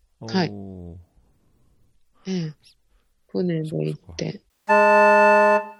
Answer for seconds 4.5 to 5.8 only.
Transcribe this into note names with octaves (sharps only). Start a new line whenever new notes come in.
G#3 A5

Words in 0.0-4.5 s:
はい。ええ。船で行って。